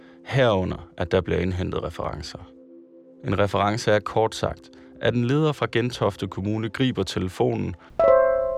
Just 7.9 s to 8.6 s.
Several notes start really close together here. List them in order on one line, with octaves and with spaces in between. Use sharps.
E5 C#5 C5